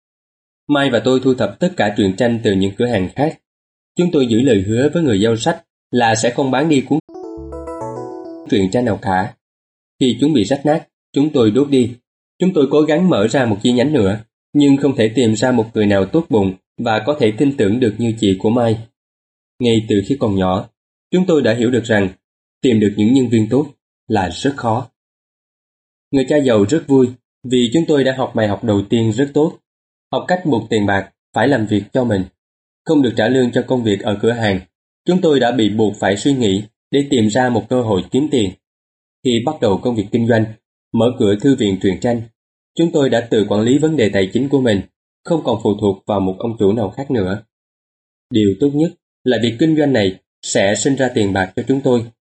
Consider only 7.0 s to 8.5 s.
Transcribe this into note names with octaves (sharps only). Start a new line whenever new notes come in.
E4
F#4
E4 A4
C#2
E4 B4 E5
E4 B4 E5
B2 A4 C#5
E4 F#4 B4
E4
E4